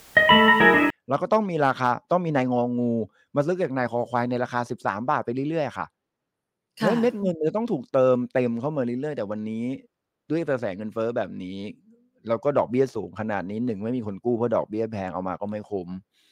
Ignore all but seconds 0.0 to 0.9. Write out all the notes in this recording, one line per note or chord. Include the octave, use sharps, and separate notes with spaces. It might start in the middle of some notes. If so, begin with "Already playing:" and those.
D#5
A3 A4 B5
A#5
F#3 E4 G#4 A#4
D4 E4 D#5 E5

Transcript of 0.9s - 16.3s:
แล้วก็ต้องมีราคาต้องมีนายงองูมาซื้อจากนายคอควายในราคาสิบสามบาทไปเรื่อยๆค่ะค่ะแล้วเม็ดเงินจะต้องถูกเติมเต็มเข้ามาเรื่อยๆแต่วันนี้ด้วยกระแสเงินเฟ้อแบบนี้แล้วก็ดอกเบี้ยสูงขนาดนี้หนึ่งไม่มีคนกู้เพราะดอกเบี้ยแพงเอามาก็ไม่คุ้ม